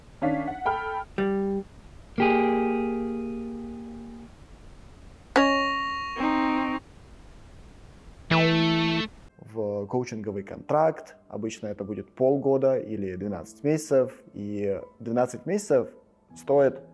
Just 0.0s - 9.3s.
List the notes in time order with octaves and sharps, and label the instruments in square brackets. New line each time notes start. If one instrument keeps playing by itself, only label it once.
[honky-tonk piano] D#3 C#4 D4 F5 B6
F#5
A4 G5 B5 F6
[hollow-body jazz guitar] G3
[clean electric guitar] A#3 G4 G#4
[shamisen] C#4 C#5 D#5 [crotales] C#6 A#6 F7
[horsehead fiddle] C4 D#4
[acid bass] E3 [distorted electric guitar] A3